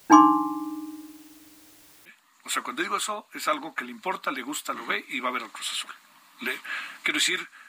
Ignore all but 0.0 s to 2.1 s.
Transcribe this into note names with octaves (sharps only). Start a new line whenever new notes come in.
D4 D#4 G#5 C6 D6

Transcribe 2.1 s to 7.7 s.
¿eh? O sea, cuando digo eso, es algo que le importa, le gusta, lo ve y va a ver al Cruz Azul. Quiero decir,